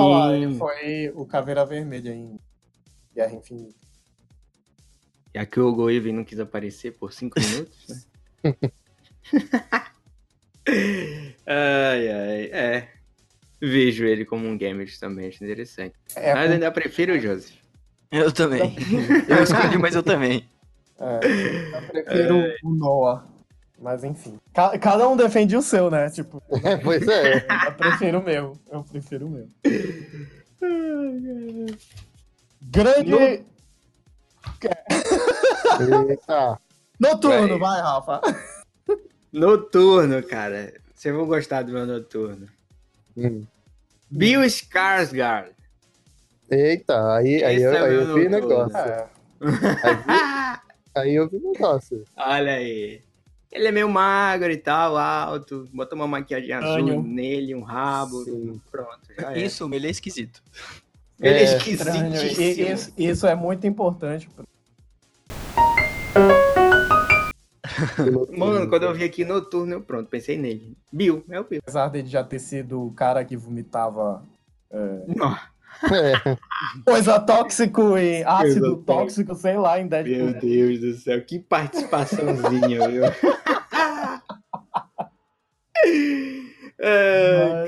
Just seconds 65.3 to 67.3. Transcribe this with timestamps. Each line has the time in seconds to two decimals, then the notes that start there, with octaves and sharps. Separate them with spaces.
65.57 A#5
65.77 C7
66.16 G3
66.29 C#5
66.56 F#4
66.72 F#6
66.91 D#6
67.10 D7